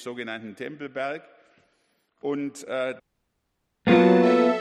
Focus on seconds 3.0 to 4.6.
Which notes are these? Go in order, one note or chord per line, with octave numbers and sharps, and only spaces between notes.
F#3 A#3 B3 F4 A5
A4 E5